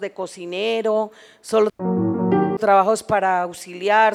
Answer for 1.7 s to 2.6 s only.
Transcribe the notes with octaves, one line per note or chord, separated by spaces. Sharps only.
F#3
A#3
A2
F#3 A#3
D#3 G4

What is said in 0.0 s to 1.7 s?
de cocinero, solo